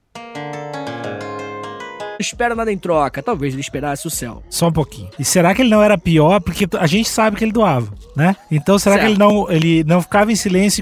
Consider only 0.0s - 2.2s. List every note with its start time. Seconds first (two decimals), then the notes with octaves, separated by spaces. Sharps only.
0.15 A#3
0.35 D3
0.53 A4
0.73 C#4
0.87 A#2
1.04 G#2
1.21 F4
1.39 C5
1.63 A#3
1.80 B4
2.00 G#3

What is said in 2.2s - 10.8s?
espero nada em troca. Talvez ele esperasse o céu. Só um pouquinho. E será que ele não era pior? Porque a gente sabe que ele doava, né? Então será Certo. que ele não, ele não ficava em silêncio